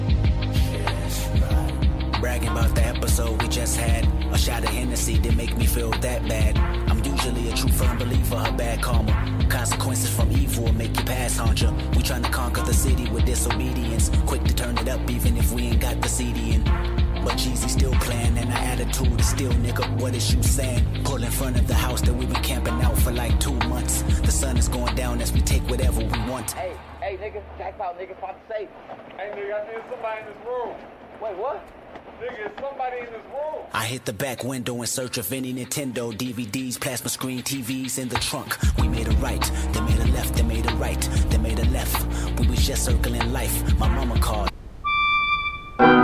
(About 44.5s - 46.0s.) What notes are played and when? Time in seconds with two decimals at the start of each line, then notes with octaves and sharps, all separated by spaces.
44.85 D6
45.79 B2 D#3 B3 G5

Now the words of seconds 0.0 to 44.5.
Bragging about the episode we just had. A shot of Hennessy didn't make me feel that bad. I'm usually a true firm believer of bad karma. Consequences from evil will make you pass on ya. We to conquer the city with disobedience. Quick to turn it up even if we ain't got the CD in. But Jeezy still playing and our attitude is still nigga, what is you saying? Pull in front of the house that we been camping out for like two months. The sun is going down as we take whatever we want. Hey, hey, nigga, jackpot, nigga, about to say. Hey, nigga, I need somebody in this room. Wait, what? Nigga, is somebody in this room. I hit the back window in search of any Nintendo DVDs, plasma screen TVs in the trunk. We made a right, they made a left, they made a right, they made a left. We was just circling life. My mama called.